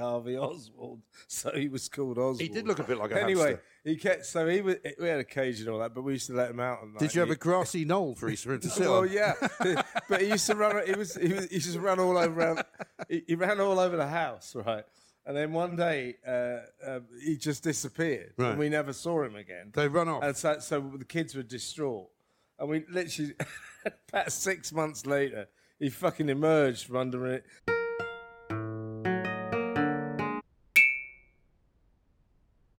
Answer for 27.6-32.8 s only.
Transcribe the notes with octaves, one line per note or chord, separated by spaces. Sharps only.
A#4
F5
A2
F#3
D#5
A#3
D3
G#3
C#7 D7 E7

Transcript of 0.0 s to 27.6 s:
Harvey Oswald," so he was called Oswald. He did look a bit like a anyway, hamster. he kept so he was. We had a cage and all that, but we used to let him out. At night. Did you have He- a grassy knoll for Easter to sit well, on? yeah, but he used to run. He was. He was. He just ran all over. Around, he, he ran all over the house, right? And then one day uh, um, he just disappeared, Right. and we never saw him again. They run off. and so, so the kids were distraught. And we literally, about six months later, he fucking emerged from under it,